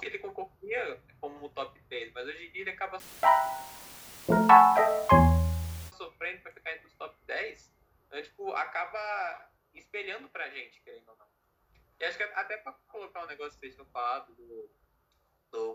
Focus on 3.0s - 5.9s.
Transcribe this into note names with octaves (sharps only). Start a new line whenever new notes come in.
E5 G5 A#5 B5 F#6
F3 A3 A#4
F#5 G#5 A5 B5 C#6 E6
A4 D#5 E5 G5
E2 C#5 G#5 C6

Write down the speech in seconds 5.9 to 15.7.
sofrendo para ficar entre os top 10. Então, tipo, acaba espelhando pra gente, querendo ou não. E acho que até para colocar um negócio que vocês tinham falado do, do